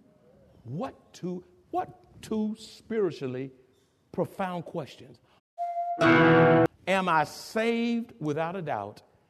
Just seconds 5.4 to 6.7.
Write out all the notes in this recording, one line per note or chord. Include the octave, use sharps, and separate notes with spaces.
F5
B2 D#3 E3 E4 E5 F#5 C#6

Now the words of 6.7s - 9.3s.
Am I saved without a doubt?